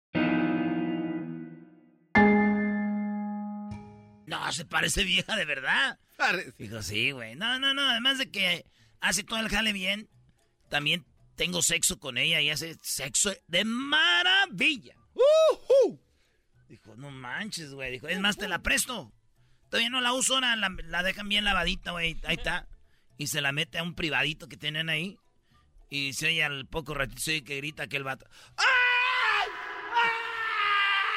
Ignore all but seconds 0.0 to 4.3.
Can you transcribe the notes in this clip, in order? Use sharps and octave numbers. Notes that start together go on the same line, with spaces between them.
E3 F3 B3 D#4
G#3 G#5 A6 C7